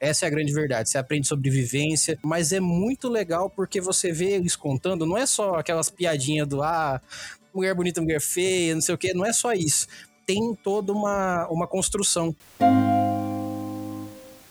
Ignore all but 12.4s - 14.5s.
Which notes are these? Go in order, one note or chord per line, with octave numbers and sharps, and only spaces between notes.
G#2 C4 F5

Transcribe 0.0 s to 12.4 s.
Essa é a grande verdade. Você aprende sobre vivência, mas é muito legal porque você vê eles contando, não é só aquelas piadinhas do ah, mulher bonita, mulher feia, não sei o que, não é só isso. Tem toda uma, uma construção.